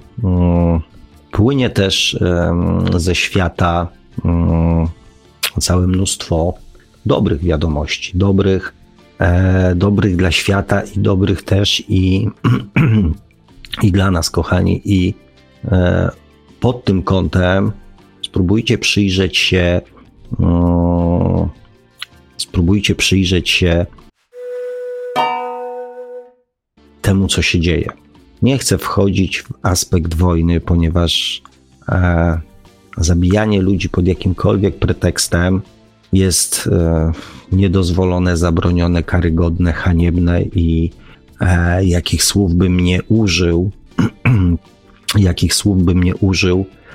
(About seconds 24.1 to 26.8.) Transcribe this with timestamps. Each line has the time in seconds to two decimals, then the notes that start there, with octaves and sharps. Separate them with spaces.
24.34 B4
25.16 B3 A#5